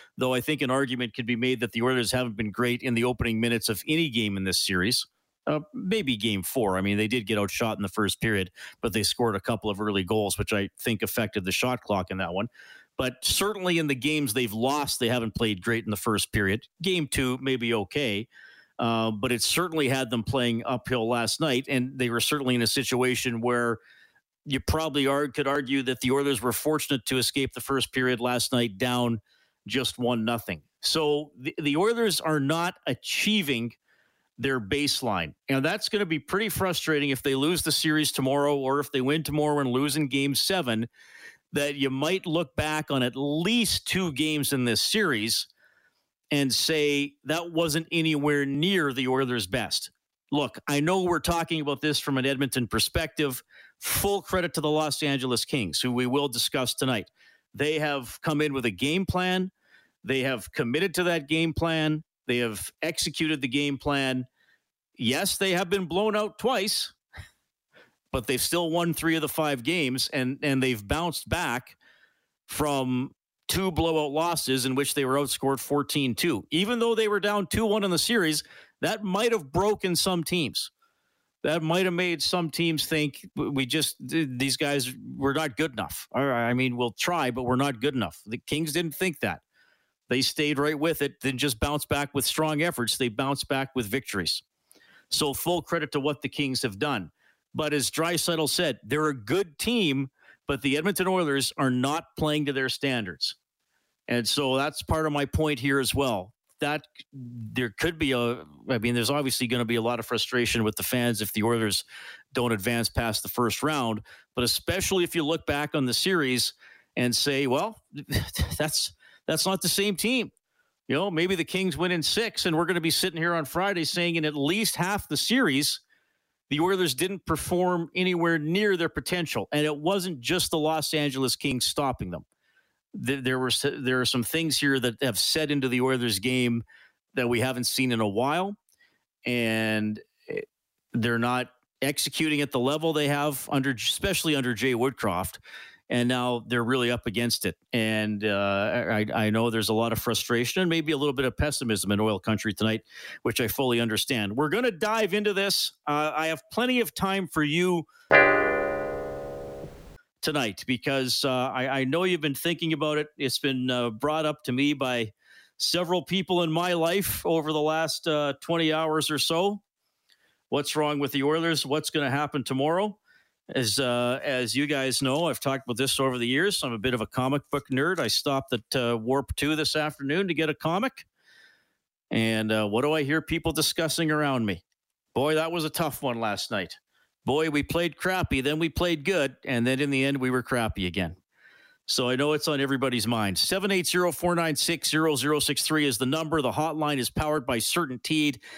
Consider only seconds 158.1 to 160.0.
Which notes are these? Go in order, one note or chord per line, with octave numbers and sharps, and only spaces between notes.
C#2 G#3 D4 G4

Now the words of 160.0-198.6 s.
tonight because uh, I, I, know you've been thinking about it. It's been uh, brought up to me by several people in my life over the last uh, 20 hours or so. What's wrong with the Oilers? What's going to happen tomorrow? As uh, as you guys know, I've talked about this over the years. I'm a bit of a comic book nerd. I stopped at uh, Warp Two this afternoon to get a comic, and uh, what do I hear people discussing around me? Boy, that was a tough one last night. Boy, we played crappy, then we played good, and then in the end, we were crappy again. So I know it's on everybody's mind. 780-496-0063 is the number. The hotline is powered by CertainTeed,